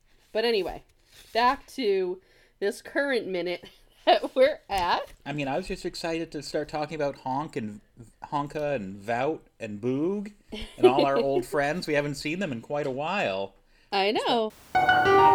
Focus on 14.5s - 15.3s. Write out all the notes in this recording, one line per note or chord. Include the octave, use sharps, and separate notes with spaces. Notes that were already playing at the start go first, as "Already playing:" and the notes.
F#5
F#6
G4
A#5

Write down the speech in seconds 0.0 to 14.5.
But anyway, back to this current minute that we're at. I mean, I was just excited to start talking about Honk and Honka and Vout and Boog and all our old friends. We haven't seen them in quite a while. I know.